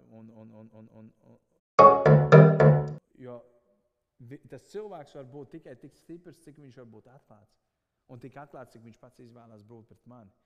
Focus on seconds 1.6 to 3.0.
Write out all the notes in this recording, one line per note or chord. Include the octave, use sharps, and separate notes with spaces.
G#3 C#4 F#4
D2
C3 D#3 G3
D2